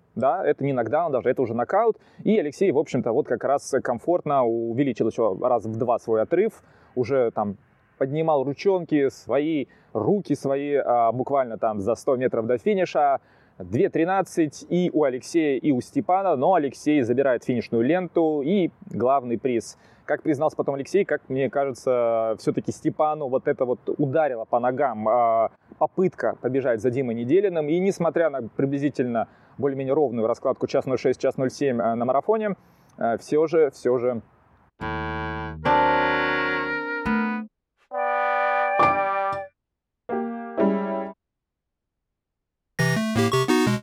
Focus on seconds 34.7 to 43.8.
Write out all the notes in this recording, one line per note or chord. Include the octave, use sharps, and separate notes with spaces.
D#2 A2
F#3 C4 D4 A#4
A3 B3
B3 D5 G5
G3 D6 D7
A#3 G4
G3 G#3 C#4 E4
C3 E3 A#6
A3
A2 A#3 G4
C3 G4 C#6
B3 D#4 F#4
B2 G#3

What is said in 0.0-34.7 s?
Да, это не нокдаун даже, это уже нокаут. И Алексей, в общем-то, вот как раз комфортно увеличил еще раз в два свой отрыв, уже там поднимал ручонки свои, руки свои, а, буквально там за 100 метров до финиша, 2.13 и у Алексея, и у Степана, но Алексей забирает финишную ленту и главный приз. Как признался потом Алексей, как мне кажется, все-таки Степану вот это вот ударило по ногам а, попытка побежать за Димой Неделиным. И несмотря на приблизительно более-менее ровную раскладку час 06, час 07 э, на марафоне, э, все же, все же